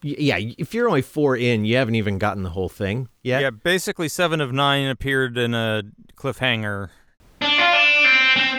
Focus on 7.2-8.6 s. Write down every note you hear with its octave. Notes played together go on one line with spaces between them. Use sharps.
D4
F4
D4
C4
C4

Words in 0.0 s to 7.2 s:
yeah, if you're only four in, you haven't even gotten the whole thing yet. Yeah, basically seven of nine appeared in a cliffhanger.